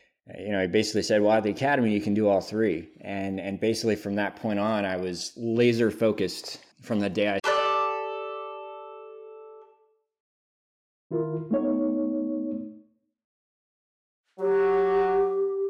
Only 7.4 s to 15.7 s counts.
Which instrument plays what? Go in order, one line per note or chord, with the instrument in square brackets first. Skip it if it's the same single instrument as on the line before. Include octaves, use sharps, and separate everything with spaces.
[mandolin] G4 A4 B4 D5
[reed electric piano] D#3 E4 F4 A#4
A3 B3 D#4 C#5
[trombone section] F#3 [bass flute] G4